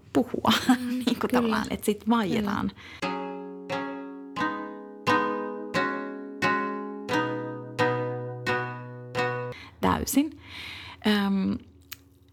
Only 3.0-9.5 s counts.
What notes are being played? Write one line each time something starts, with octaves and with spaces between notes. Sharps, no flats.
F#3 C#4 G#4
F#3 C#4 G#4
G#3 B3 D#4
G#3 B3 D#4
G#3 C#4 F#4
G#3 C#4 F#4
B2 B3 D#4
B2 B3 D#4
B2 B3 F#4
B2 B3 F#4